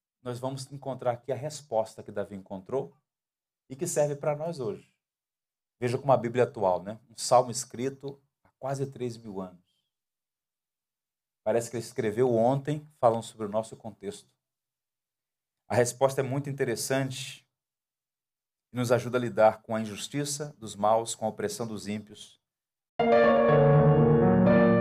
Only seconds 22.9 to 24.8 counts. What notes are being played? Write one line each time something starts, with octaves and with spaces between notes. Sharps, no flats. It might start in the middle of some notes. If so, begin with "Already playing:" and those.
A#3 F5
D5
A#3 C#5
D5
D3 C#5
D#2
A#2
F#3
A#2 D5